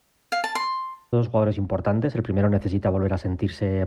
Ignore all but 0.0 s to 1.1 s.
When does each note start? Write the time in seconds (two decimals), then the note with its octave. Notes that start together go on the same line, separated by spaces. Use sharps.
0.32 F5
0.44 A5
0.55 C6